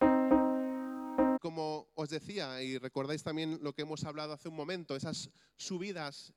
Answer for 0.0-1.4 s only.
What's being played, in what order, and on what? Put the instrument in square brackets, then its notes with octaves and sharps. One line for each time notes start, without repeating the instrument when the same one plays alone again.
[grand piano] C4 D#4
C4 D#4
C4 D#4